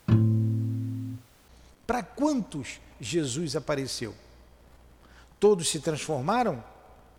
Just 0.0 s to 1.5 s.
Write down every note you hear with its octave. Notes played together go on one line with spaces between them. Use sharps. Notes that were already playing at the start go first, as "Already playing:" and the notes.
A2 C4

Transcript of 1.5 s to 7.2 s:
Para quantos Jesus apareceu? Todos se transformaram?